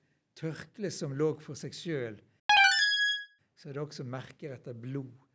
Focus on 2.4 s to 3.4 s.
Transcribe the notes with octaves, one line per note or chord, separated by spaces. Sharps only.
G#5
G5
F#6
A6
G#6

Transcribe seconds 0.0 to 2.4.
tørkleet som lå for seg sjøl,